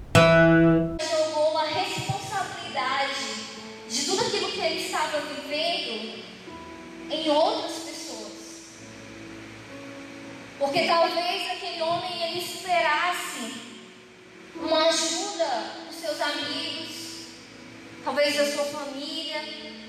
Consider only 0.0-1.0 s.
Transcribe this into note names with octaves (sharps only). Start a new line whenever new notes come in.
E3